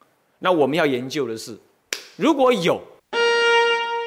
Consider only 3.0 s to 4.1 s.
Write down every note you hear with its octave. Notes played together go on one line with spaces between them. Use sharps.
A#4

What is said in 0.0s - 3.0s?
那我们要研究的是，如果有，